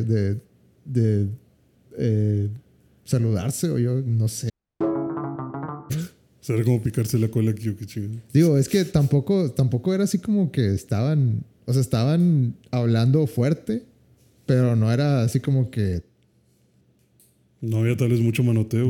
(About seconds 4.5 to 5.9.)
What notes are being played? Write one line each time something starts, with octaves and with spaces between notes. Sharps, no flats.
D3 E4 G#4 C#5
C#3
D#3
D3
C#3
C3
C#3
D#3
D3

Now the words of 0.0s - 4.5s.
de, de, eh, saludarse o yo no sé.